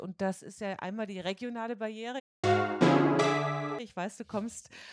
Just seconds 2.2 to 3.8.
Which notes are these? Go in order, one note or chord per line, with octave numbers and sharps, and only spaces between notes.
G#2 F#4 F5
B2 D3 F3 C#4 E4 G#4
D3 G#4 E5 D6 B6